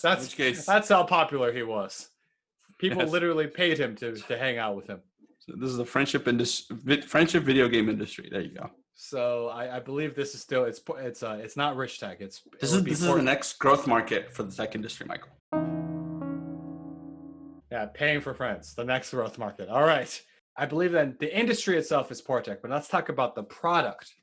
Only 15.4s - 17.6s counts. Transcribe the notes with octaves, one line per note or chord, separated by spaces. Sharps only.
E2 C#3 E3 D#4
C#4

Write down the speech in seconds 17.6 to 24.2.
yeah paying for friends. The next growth market. All right. I believe that the industry itself is poor tech, but let's talk about the product